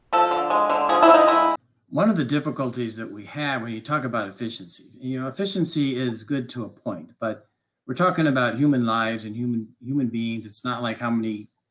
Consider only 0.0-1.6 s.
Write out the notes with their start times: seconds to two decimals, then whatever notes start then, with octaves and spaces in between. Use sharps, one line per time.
0.13 F3 A4
0.31 D3
0.50 G#3
0.70 D3
0.89 F3 G#4
1.03 E4
1.09 D3
1.14 D#4
1.28 G#3 E4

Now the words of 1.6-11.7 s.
one of the difficulties that we have when you talk about efficiency, you know, efficiency is good to a point, but we're talking about human lives and human human beings. It's not like how many